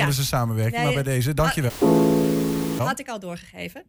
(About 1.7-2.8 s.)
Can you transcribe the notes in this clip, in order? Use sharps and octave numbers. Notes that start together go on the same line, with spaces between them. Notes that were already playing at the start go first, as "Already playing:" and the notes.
E3 A3 C#4 F4 G#4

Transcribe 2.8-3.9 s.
Had, had ik al doorgegeven.